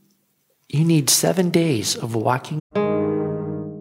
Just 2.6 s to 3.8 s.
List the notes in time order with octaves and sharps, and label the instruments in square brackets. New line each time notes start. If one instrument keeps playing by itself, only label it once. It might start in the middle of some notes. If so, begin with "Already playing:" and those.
[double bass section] G2 D#3 [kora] G#3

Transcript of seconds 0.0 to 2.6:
you need 7 days of walking